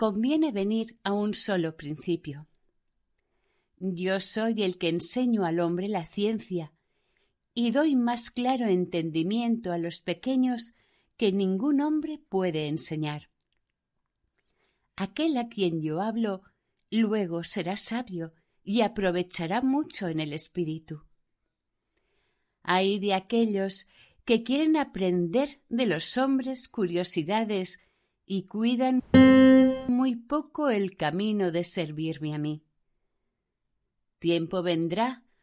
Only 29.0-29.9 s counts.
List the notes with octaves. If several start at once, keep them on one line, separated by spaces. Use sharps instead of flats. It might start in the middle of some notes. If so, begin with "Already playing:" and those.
C4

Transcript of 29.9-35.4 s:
muy poco el camino de servirme a mí. Tiempo vendrá